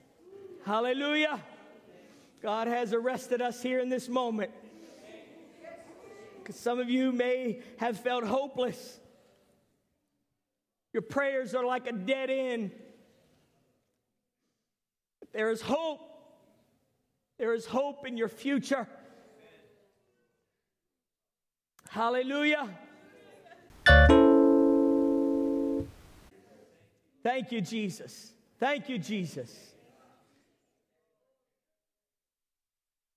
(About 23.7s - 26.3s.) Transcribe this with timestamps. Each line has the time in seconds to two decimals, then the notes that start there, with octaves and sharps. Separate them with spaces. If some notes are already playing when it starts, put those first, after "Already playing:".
23.86 D2 C#5 D5 F5 F#6 A6
24.09 C#4 E4 A4 C5